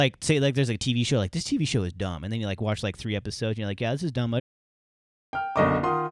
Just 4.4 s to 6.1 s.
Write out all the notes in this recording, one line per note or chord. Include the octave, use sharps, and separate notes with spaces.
G5 F6
F#1 B1 D3 D#5 C#6 D6
D#3 F4 F#5 C6 D#6